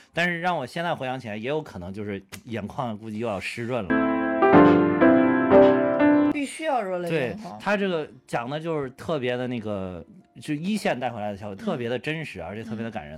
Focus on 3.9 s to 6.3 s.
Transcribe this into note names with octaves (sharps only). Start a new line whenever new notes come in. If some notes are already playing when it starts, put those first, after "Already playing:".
Already playing: D2 A3 C4 E4
G4
G2 D3 F3 D4 F4
C4 E4
C3 G3 D4
D4